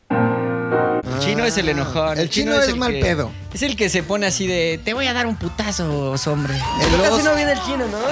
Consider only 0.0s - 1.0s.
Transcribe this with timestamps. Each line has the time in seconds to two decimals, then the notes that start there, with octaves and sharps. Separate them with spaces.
0.10 A#2 F3 C4
0.70 C4 D#4 F#4 A#4